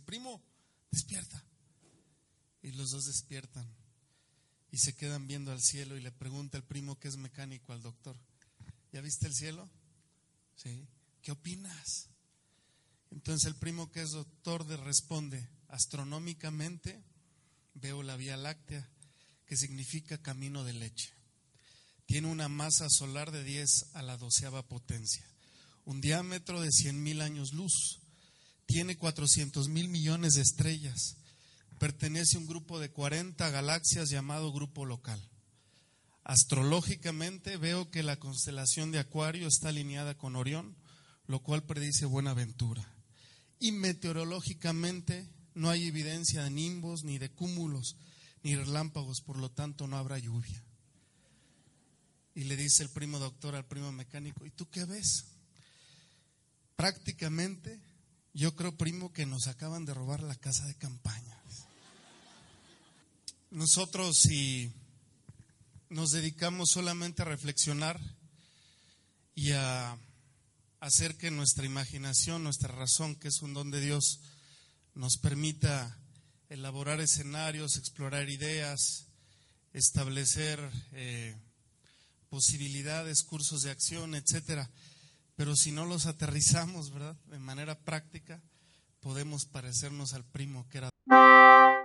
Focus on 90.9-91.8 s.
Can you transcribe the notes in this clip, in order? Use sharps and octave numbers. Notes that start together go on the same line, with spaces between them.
C4 G4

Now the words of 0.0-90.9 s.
primo, despierta. Y los dos despiertan y se quedan viendo al cielo y le pregunta el primo que es mecánico al doctor, ¿ya viste el cielo? Sí. ¿Qué opinas? Entonces el primo que es doctor responde, astronómicamente veo la Vía Láctea, que significa camino de leche. Tiene una masa solar de 10 a la doceava potencia, un diámetro de 100 mil años luz, tiene 400 mil millones de estrellas, pertenece a un grupo de 40 galaxias llamado grupo local. Astrológicamente veo que la constelación de Acuario está alineada con Orión, lo cual predice buena ventura. Y meteorológicamente no hay evidencia de nimbos, ni de cúmulos, ni relámpagos, por lo tanto no habrá lluvia. Y le dice el primo doctor al primo mecánico, ¿y tú qué ves? Prácticamente, yo creo, primo, que nos acaban de robar la casa de campaña. Nosotros si nos dedicamos solamente a reflexionar y a hacer que nuestra imaginación, nuestra razón, que es un don de Dios, nos permita elaborar escenarios, explorar ideas, establecer eh, posibilidades, cursos de acción, etcétera. Pero si no los aterrizamos, ¿verdad? De manera práctica, podemos parecernos al primo que era